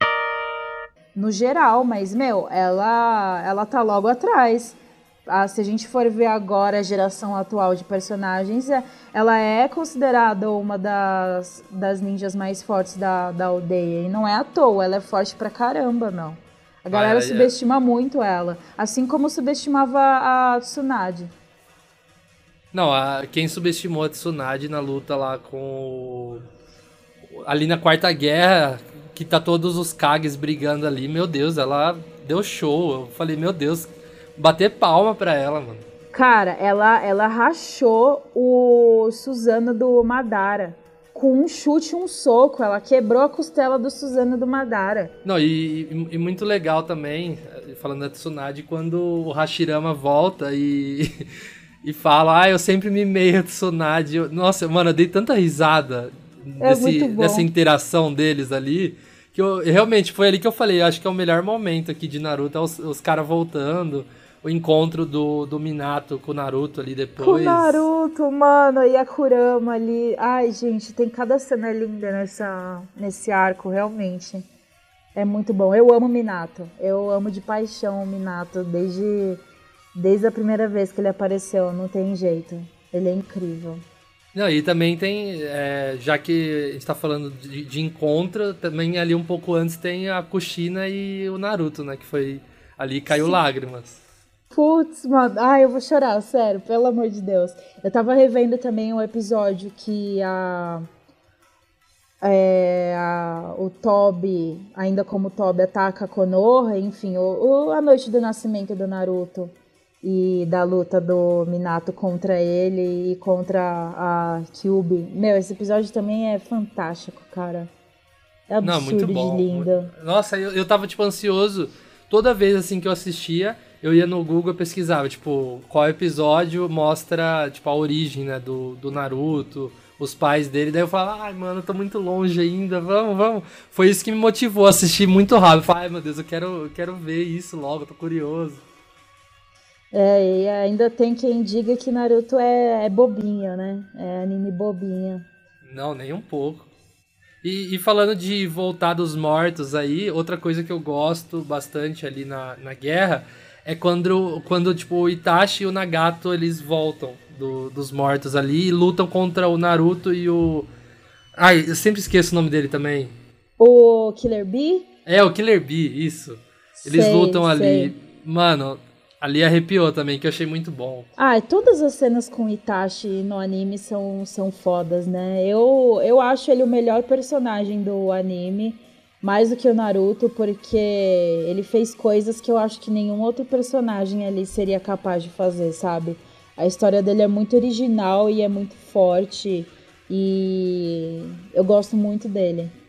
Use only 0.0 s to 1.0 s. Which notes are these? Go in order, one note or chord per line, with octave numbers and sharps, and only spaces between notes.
A#4 D5 D#5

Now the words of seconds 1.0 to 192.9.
no geral. Mas, meu, ela, ela tá logo atrás. Ah, se a gente for ver agora a geração atual de personagens, é- ela é considerada uma das, das ninjas mais fortes da, da aldeia. E não é à toa, ela é forte pra caramba, meu. A galera é- subestima muito ela. Assim como subestimava a Tsunade. Não, a- quem subestimou a Tsunade na luta lá com. Ali na Quarta Guerra, que tá todos os Kages brigando ali, meu Deus, ela deu show. Eu falei, meu Deus, bater palma pra ela, mano. Cara, ela, ela rachou o Suzano do Madara. Com um chute e um soco. Ela quebrou a costela do Suzano do Madara. Não, e, e- e muito legal também, falando da Tsunade, quando o Hashirama volta e, e fala, ah, eu sempre mimei a Tsunade. Nossa, mano, eu dei tanta risada É desse, dessa interação deles ali, que eu, realmente foi ali que eu falei, acho que é o melhor momento aqui de Naruto, é os, os caras voltando, o encontro do, do Minato com o Naruto ali depois. O Naruto, mano, e a Kurama ali. Ai, gente, tem cada cena linda nessa, nesse arco, realmente. É muito bom. Eu amo Minato. Eu amo de paixão o Minato desde, desde a primeira vez que ele apareceu. Não tem jeito. Ele é incrível. Não, e também tem, é, já que a gente tá falando de, de encontro, também ali um pouco antes tem a Kushina e o Naruto, né? Que foi ali caiu Sim. lágrimas. Putz, mano. Ai, eu vou chorar, sério, pelo amor de Deus. Eu tava revendo também um episódio que a. é, a- o Toby, ainda como Toby, ataca a Konoha, enfim, o, o- a noite do nascimento do Naruto e da luta do Minato contra ele e contra a Kyubi. Meu, esse episódio também é fantástico, cara. É absurdo Não, muito bom. de lindo. muito- Nossa, eu, eu tava, tipo, ansioso. Toda vez, assim, que eu assistia, eu ia no Google e pesquisava, tipo, qual episódio mostra, tipo, a origem, né, do, do Naruto, os pais dele. Daí eu falava, ai, mano, eu tô muito longe ainda, vamos, vamos. Foi isso que me motivou a assistir muito rápido. Eu falei, ai, meu Deus, eu quero, eu quero ver isso logo, tô curioso. É, e ainda tem quem diga que Naruto é, é bobinho, né? É anime bobinho. Não, nem um pouco. E, e falando de voltar dos mortos aí, outra coisa que eu gosto bastante ali na, na guerra é quando, quando tipo, o Itachi e o Nagato eles voltam do- dos mortos ali e lutam contra o Naruto e o. Ai, eu sempre esqueço o nome dele também. O Killer Bee? É, o Killer Bee, isso. Eles Sei, lutam ali. sei. Mano, ali arrepiou também, que eu achei muito bom. Ah, e todas as cenas com Itachi no anime são, são fodas, né? Eu, eu acho ele o melhor personagem do anime, mais do que o Naruto, porque ele fez coisas que eu acho que nenhum outro personagem ali seria capaz de fazer, sabe? A história dele é muito original e é muito forte, e eu gosto muito dele.